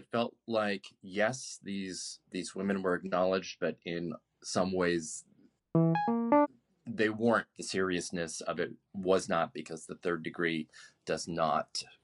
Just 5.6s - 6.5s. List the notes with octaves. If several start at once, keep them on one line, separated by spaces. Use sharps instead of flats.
E3
G#5
A#3
D4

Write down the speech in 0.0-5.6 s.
It felt like yes, these these women were acknowledged, but in some ways